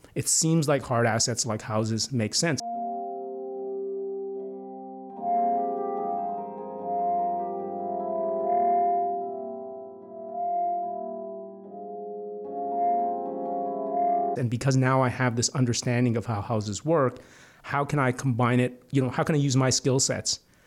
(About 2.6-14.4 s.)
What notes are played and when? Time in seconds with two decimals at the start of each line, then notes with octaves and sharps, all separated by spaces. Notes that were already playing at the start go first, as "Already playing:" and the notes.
Already playing: A#3 A#4
2.73 C3 G3 C4
3.54 C3 G3
4.35 C3 G3
5.10 C4
5.16 G2 F3 G#3 A#3
5.36 C4
5.57 G4
5.77 G4
5.97 G2 F3 G#3 G#4
6.17 C5
6.29 C5
6.38 A#4
6.58 G#4
6.78 G2 F3 G#3
6.99 C5
7.19 A#4
7.39 G4
7.59 G2 F3 G#3 G4
7.79 E4
8.00 E4
8.20 G4
8.40 A#2 G3 F4
9.21 A#2 G3 E4
10.01 A#2 G3 E4
10.29 F4
10.55 E4
10.82 A#2 G3 E4
11.64 G2 F3 G#3
12.44 G2 F3 G#3 C#4
12.71 A#3
12.98 C4
13.25 G2 F3 G#3 C#4
13.45 C#4
13.66 E4
13.86 F4
14.06 G2 F3 G#3 G4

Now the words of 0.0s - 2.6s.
it seems like hard assets like houses make sense.